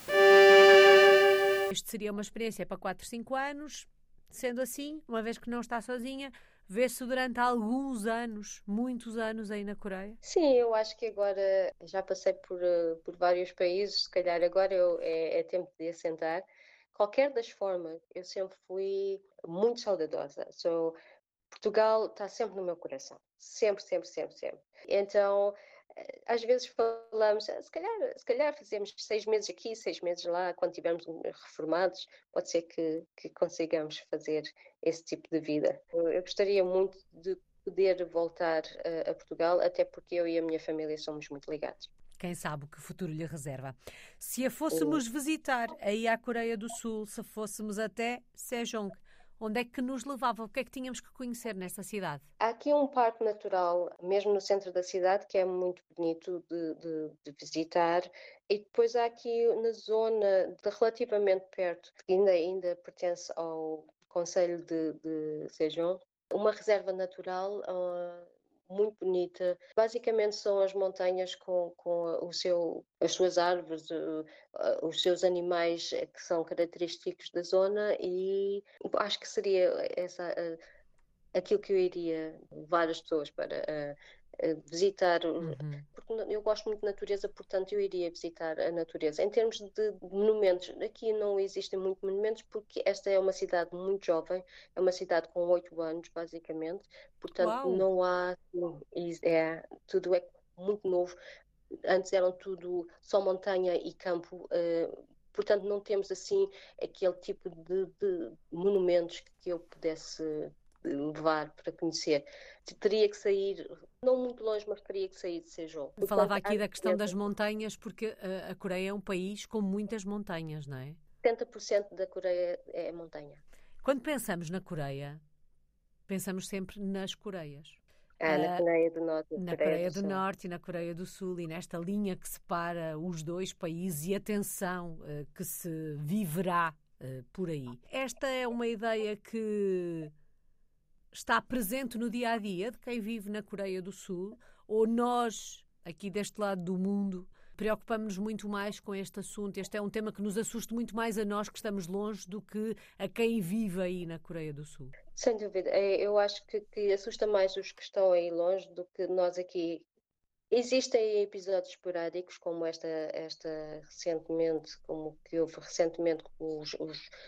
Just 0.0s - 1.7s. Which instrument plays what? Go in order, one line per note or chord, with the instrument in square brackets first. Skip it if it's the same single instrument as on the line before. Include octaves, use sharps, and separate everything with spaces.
[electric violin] G4 D5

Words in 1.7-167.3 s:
isto seria uma experiência para 4, 5 anos. Sendo assim, uma vez que não está sozinha, vê-se durante alguns anos, muitos anos aí na Coreia? Sim, eu acho que agora já passei por, eh, por vários países, se calhar agora eu, é, é tempo de assentar. Qualquer das formas, eu sempre fui muito saudadosa. So, Portugal está sempre no meu coração. Sempre, sempre, sempre, sempre. Então, às vezes falamos, ah, se calhar, se calhar fazemos seis meses aqui, seis meses lá, quando estivermos reformados, pode ser que, que consigamos fazer esse tipo de vida. Eu gostaria muito de poder voltar a, a Portugal, até porque eu e a minha família somos muito ligados. Quem sabe o que o futuro lhe reserva. Se a fôssemos visitar aí à Coreia do Sul, se fôssemos até Sejong, Onde é que nos levava? O que é que tínhamos que conhecer nessa cidade? Há aqui um parque natural, mesmo no centro da cidade, que é muito bonito de, de, de visitar. E depois há aqui na zona, de relativamente perto, que ainda, ainda pertence ao Conselho de, de Sejong, uma reserva natural uh, muito bonita. Basicamente são as montanhas com, com o seu, as suas árvores, uh, os seus animais que são característicos da zona e acho que seria essa uh, aquilo que eu iria levar as pessoas para visitar, uhum. porque eu gosto muito de natureza, portanto eu iria visitar a natureza. Em termos de monumentos, aqui não existem muitos monumentos porque esta é uma cidade muito jovem, é uma cidade com oito anos, basicamente, portanto Uau. não há, é, tudo é muito novo. Antes eram tudo só montanha e campo, uh, portanto não temos assim aquele tipo de, de monumentos que eu pudesse levar para conhecer. Teria que sair, não muito longe, mas teria que sair de Sejong. Falava aqui da questão das montanhas, porque a Coreia é um país com muitas montanhas, não é? 70% da Coreia é montanha. Quando pensamos na Coreia, pensamos sempre nas Coreias. Ah, na ah, Coreia do Norte. Na Coreia, Coreia do, do Norte e na Coreia do Sul, e nesta linha que separa os dois países e a tensão uh, que se viverá uh, por aí. Esta é uma ideia que está presente no dia a dia de quem vive na Coreia do Sul, ou nós, aqui deste lado do mundo, preocupamos-nos muito mais com este assunto. Este é um tema que nos assusta muito mais a nós que estamos longe do que a quem vive aí na Coreia do Sul. Sem dúvida. É, eu acho que, que assusta mais os que estão aí longe do que nós aqui Existem episódios esporádicos, como esta, esta recentemente, como que houve recentemente com os, os,